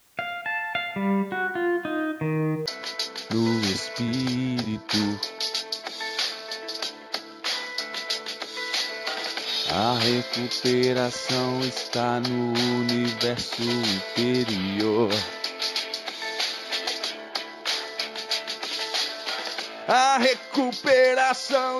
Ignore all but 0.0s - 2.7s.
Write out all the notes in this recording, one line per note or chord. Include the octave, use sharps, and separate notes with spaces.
F5
A5
F5
G3
F#4
F4
D#4
D#3